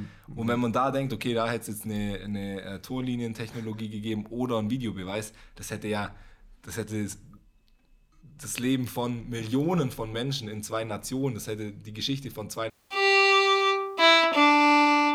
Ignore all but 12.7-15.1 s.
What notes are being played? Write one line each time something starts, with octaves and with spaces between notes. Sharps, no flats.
G4
E4
D4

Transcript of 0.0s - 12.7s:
Und wenn man da denkt, okay, da hätte es jetzt eine, eine äh, Torlinientechnologie gegeben oder einen Videobeweis, das hätte ja, das hätte das Leben von Millionen von Menschen in zwei Nationen, das hätte die Geschichte von zwei